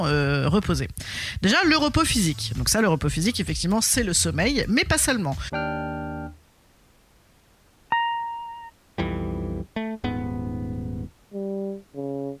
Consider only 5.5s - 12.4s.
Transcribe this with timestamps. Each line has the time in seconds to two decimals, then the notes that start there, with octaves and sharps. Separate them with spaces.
5.52 D#2 D4 G5 F6
7.92 A#5
8.98 B1 F2 E3 G3
9.76 A3
10.04 D#1 G#2 B3
11.34 G3
11.95 C#3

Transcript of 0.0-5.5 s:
euh, reposé. Déjà, le repos physique. Donc ça, le repos physique, effectivement, c'est le sommeil, mais pas seulement.